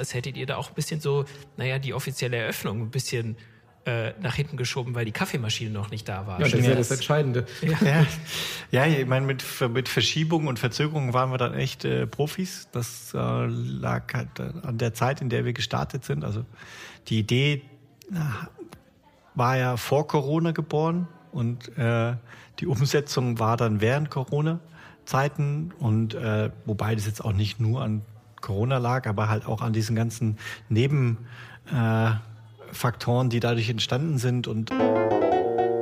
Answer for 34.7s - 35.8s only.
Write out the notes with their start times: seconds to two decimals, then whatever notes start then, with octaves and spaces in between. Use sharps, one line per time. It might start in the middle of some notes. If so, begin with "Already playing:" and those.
34.71 C4
34.79 A2 B3
34.95 F4
35.11 G#2 F#4
35.21 G2 E4
35.32 F2 F#4
35.43 A#2
35.58 F#4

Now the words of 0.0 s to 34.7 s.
als hättet ihr da auch ein bisschen so, naja, die offizielle Eröffnung ein bisschen äh, nach hinten geschoben, weil die Kaffeemaschine noch nicht da war. Ja, das ist ja das Entscheidende. Ja, ja ich meine, mit, mit Verschiebungen und Verzögerungen waren wir dann echt äh, Profis. Das äh, lag halt an der Zeit, in der wir gestartet sind. Also die Idee war ja vor Corona geboren und äh, die Umsetzung war dann während Corona-Zeiten und äh, wobei das jetzt auch nicht nur an Corona lag, aber halt auch an diesen ganzen Nebenfaktoren, äh, die dadurch entstanden sind und